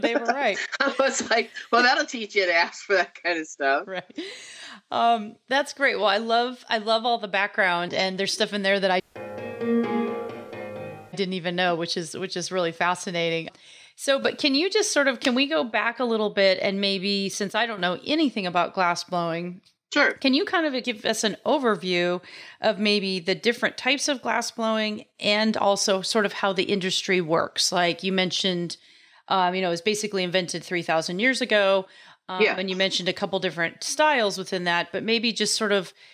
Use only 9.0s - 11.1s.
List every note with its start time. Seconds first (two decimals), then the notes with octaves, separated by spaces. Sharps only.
9.16 G#2
9.38 A#3
9.61 A#3
9.83 G#3 A#3 G#4
10.07 G#2
10.29 G#2
10.53 G#2
10.76 D#3